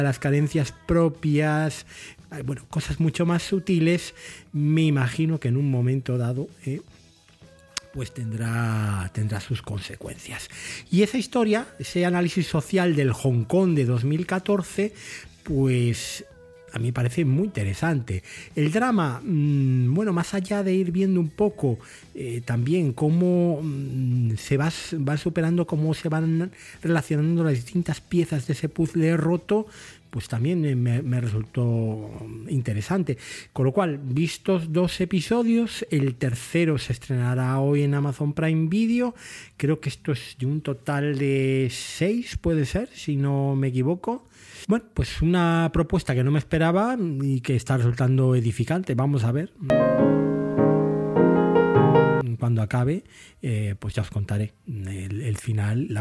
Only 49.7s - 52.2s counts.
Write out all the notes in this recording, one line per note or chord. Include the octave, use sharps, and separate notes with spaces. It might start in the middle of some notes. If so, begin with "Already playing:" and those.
Already playing: C3 D#3 A#3 C#4 C#5 D#5
C5
D#3 G#3 C#4
D#3 G#3 C#4
F3 G#3 C4 D#4 A#4
G#4
A#4
C3 D#3 G#3 G#4
A#4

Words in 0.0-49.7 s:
las carencias propias, bueno, cosas mucho más sutiles, me imagino que en un momento dado pues tendrá, tendrá sus consecuencias. Y esa historia, ese análisis social del Hong Kong de 2014, pues a mí parece muy interesante. El drama, mmm, bueno, más allá de ir viendo un poco eh, también cómo mmm, se va, va, superando, cómo se van relacionando las distintas piezas de ese puzzle roto, pues también me, me, resultó interesante. Con lo cual, vistos dos episodios, el tercero se estrenará hoy en Amazon Prime Video. Creo que esto es de un total de seis, puede ser, si no me equivoco. Bueno, pues una propuesta que no me esperaba y que está resultando edificante. Vamos a ver